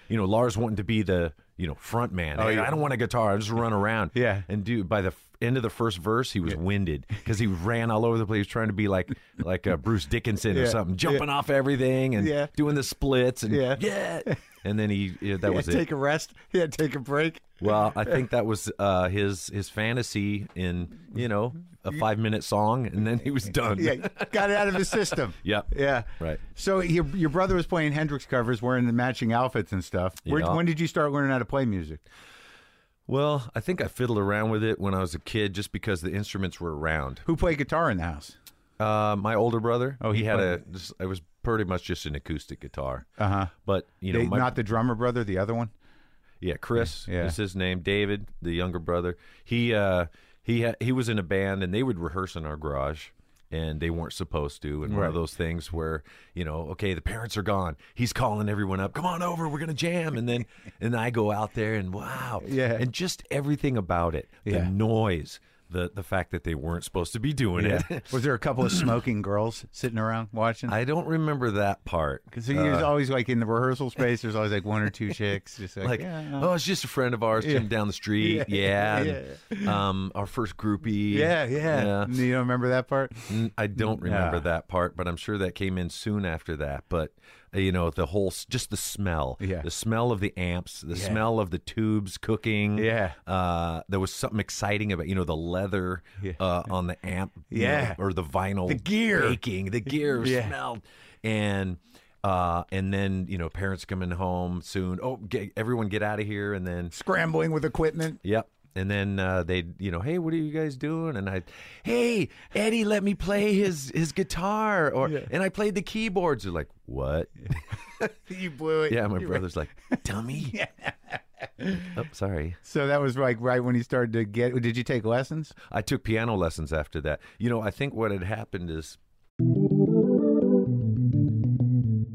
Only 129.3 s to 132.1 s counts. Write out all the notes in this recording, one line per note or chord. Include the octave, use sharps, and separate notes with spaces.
B2 E3
D3 G3
D3 G3
E3 A3
G3 B3
A3 D4
G3 B3
B2
A2
B2
A2 D3
A2
B2
B2
A2